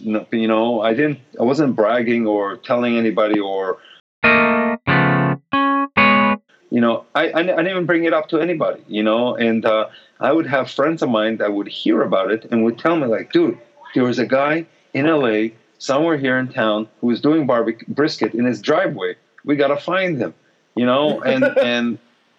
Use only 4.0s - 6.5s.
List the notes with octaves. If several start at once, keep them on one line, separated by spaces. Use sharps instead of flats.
A3 A#3 A#4 D#5
C#3 F3 F#3 A3 B3
C#4
G#3 B3 B4 C#5